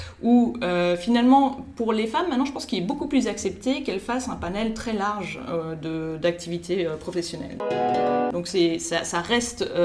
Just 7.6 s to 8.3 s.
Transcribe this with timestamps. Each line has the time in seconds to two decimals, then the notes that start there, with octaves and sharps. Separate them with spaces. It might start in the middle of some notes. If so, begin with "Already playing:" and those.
Already playing: G#3 B3 B4
7.70 B2 G#4
7.89 B2
7.94 D4
8.07 B3